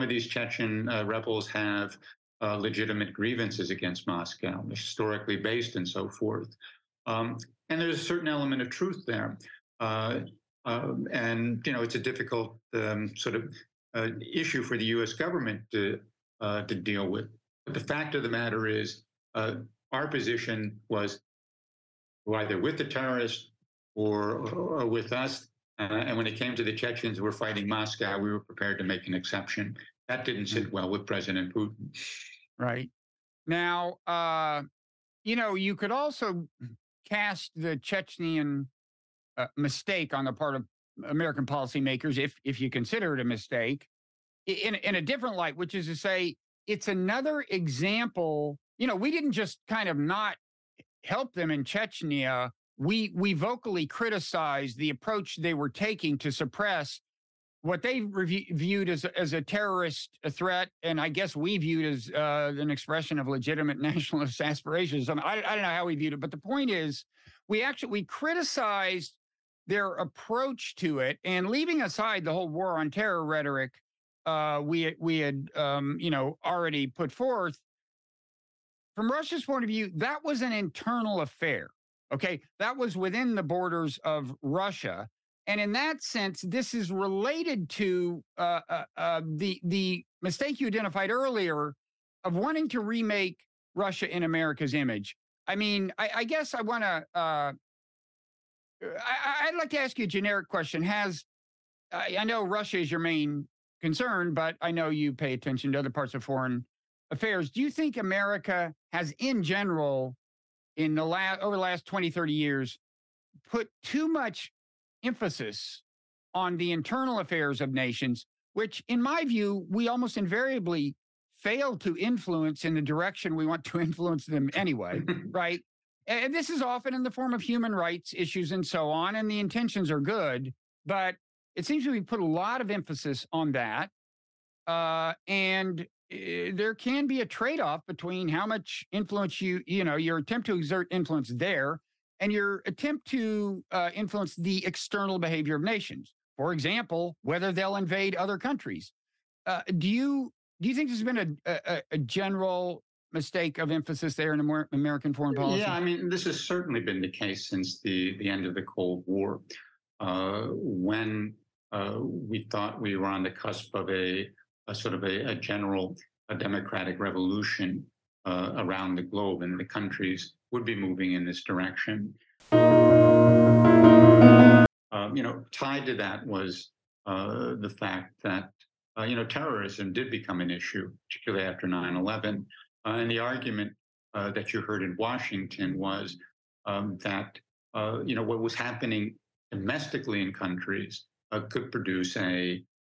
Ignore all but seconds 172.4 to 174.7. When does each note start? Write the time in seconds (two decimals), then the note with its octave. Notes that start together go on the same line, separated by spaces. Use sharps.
172.52 A#2 D#4
172.71 A#2
172.90 A#2
173.09 A#2
173.27 A#2
173.46 A#2
173.64 A#2 E4
173.83 A#2 D#4
174.02 A#2
174.21 A#2 B3
174.39 A#2 B3